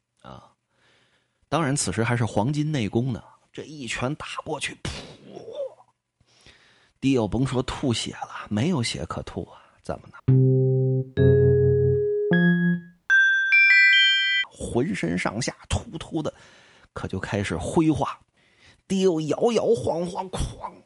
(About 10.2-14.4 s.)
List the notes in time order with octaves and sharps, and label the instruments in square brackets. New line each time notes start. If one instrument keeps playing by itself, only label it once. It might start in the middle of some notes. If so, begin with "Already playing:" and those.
[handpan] C3
[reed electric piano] F#2 C3 [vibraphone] G#4
[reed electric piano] F3 G#6
[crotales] G6
D7
B6
G7